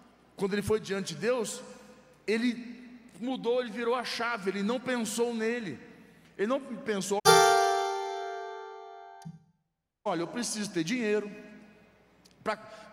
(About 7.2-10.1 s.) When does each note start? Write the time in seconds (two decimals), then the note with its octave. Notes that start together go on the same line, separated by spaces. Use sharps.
7.25 G4 A4 A#4 F5